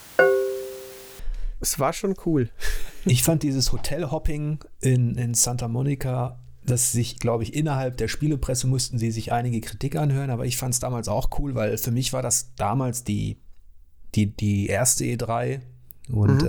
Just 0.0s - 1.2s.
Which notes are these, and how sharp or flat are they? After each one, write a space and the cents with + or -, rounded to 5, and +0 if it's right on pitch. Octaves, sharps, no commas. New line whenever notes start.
G4 +0 C5 -15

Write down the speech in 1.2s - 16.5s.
es war schon cool. Ich fand dieses Hotelhopping in, in Santa Monica dass sich, glaube ich, innerhalb der Spielepresse mussten sie sich einige Kritik anhören, aber ich fand es damals auch cool, weil für mich war das damals die, die, die erste E3 und mhm.